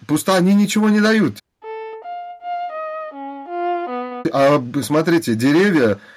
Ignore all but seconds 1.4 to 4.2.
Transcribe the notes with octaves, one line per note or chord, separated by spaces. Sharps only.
A4
F5
F5
D#5
C#4
F4
B3